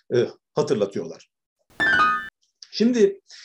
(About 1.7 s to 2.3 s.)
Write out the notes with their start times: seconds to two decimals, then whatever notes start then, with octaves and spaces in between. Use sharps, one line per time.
1.80 A6
1.86 G6
1.93 F#6
1.99 D#6